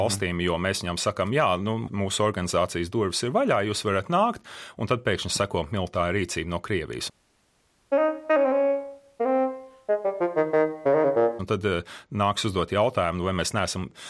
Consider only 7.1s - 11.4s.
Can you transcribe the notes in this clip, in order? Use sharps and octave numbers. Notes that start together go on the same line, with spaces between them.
C#4
D#4
D#4
C#4
C4
C#4
A#3
C4
G#3
G3
F3
D#3
D#3
C#3
D#3
C#3
A#2